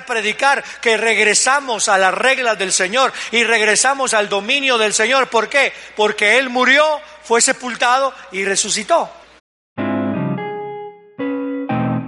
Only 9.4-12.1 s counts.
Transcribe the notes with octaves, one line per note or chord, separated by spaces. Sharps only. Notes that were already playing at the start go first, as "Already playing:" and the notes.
G#2 G#3 C4 D4 E4 F4
C#3 F3 G3 D#4
G#4
C#4 B4
E2 B2 A3 C4 D#4 G5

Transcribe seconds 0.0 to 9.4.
predicar que regresamos a las reglas del Señor y regresamos al dominio del Señor. ¿Por qué? Porque Él murió, fue sepultado y resucitó.